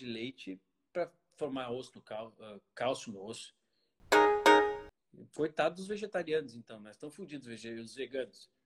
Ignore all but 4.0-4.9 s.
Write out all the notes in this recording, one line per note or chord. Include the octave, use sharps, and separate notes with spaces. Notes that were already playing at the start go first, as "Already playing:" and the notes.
C#3 G#3 D#4 G#4 A#4
C#3 G#3 D#4 G#4 A#4